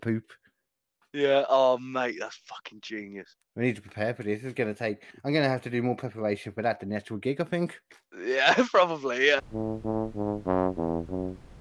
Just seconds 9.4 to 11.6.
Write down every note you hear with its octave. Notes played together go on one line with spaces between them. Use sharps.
A2
A2
G#2
F#2
E2
F#2